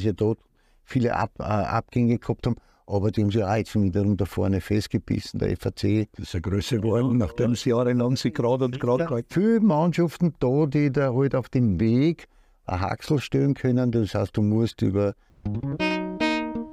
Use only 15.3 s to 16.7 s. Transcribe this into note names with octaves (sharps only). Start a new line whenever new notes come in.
G#2
A#2
C#3
D#3
F#3 D#4
A#3 D#4
A#3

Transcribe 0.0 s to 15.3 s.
sie dort viele Ab, äh, Abgänge gehabt haben. Aber die haben sich auch jetzt wiederum da vorne festgebissen, der FAC. Das ist eine Größe geworden, nachdem sie jahrelang sich gerade und gerade ja, Viele Mannschaften da, die da halt auf den Weg ein Haxel stellen können. Das heißt, du musst über,